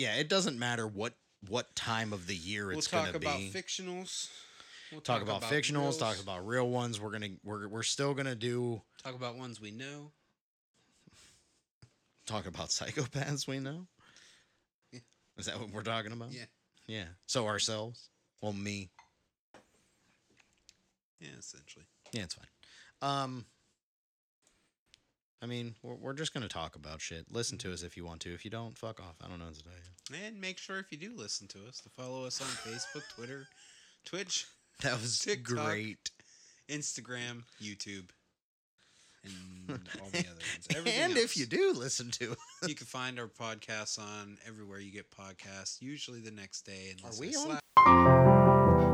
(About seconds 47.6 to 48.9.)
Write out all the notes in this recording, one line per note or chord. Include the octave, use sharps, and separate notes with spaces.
C6
F2 A#5 D6
C3
G3
G3
E2